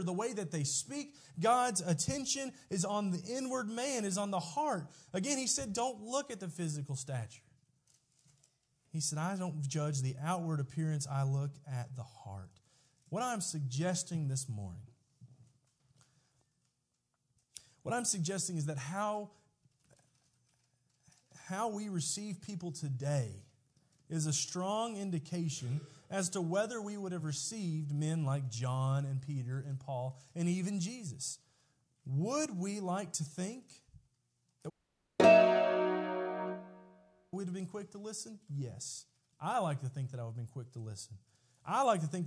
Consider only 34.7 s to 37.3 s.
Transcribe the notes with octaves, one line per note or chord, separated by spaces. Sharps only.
F#3 A#3 D#4 D#5 E5